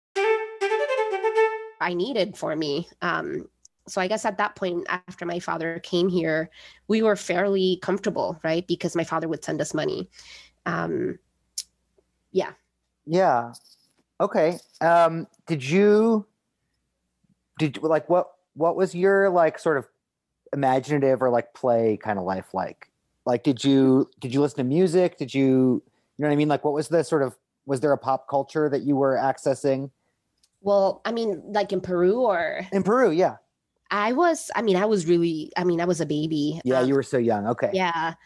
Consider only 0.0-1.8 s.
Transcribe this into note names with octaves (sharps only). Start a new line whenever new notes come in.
G4
A4
G4
A4
D5
C5
A4
G4
A4
A4